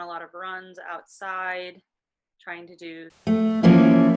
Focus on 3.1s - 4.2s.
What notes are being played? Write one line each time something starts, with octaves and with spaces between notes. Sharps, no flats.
A3
E3 F3 A#3 C#4 E4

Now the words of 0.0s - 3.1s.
a lot of runs outside, trying to do